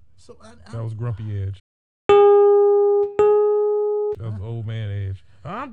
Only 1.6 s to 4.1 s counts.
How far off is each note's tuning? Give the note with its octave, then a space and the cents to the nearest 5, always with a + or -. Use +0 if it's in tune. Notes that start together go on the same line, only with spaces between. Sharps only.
G#4 -35
G#4 +10